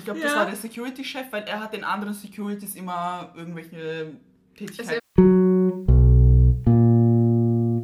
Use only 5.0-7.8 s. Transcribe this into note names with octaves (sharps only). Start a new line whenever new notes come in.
F#3
B1
A#2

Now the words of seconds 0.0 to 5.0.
glaube, das ja. war der Security-Chef, weil er hat den anderen Securities immer irgendwelche Also Tätigkeiten.